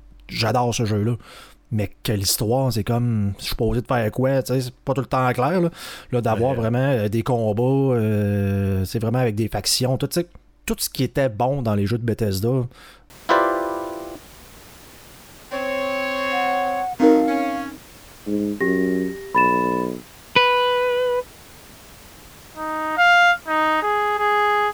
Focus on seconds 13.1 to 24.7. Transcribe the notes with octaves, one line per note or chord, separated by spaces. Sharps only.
E4 F4 G4 B4 C5 D5
C4 C#5
F#5
D#3 F#3 C4 D#4 A4 A#4 F5
C#4
G#2
F#2 G4 A#6
B1 B5 A6 E7
B4
D#4
F5
D#4
G#4
G#4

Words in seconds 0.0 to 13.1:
j'adore ce jeu là. Mais que l'histoire, c'est comme je suis posé de faire quoi, tu sais, c'est pas tout le temps clair là, Là, d'avoir Ouais. vraiment euh, des combats, euh, c'est vraiment avec des factions, tout, tout ce qui était bon dans les jeux de Bethesda